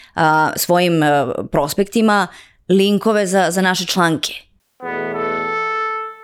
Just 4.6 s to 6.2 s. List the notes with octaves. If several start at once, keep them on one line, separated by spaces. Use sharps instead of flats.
E2 B2 A3 B3
A4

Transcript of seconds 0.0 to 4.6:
a, svojim a, prospektima linkove za, za naše članke,